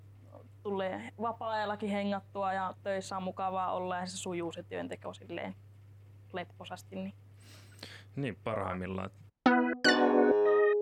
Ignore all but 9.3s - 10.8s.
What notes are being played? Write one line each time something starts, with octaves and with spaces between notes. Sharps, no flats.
B3 E4 B4
G#2 B3 D4 F#4 F#6 A6
D#5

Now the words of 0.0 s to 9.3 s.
tulee vapaa-ajallakin hengattua ja töissä on mukavaa olla ja se sujuu se työnteko silleen lepposasti. Niin. Niin, parhaimmillaan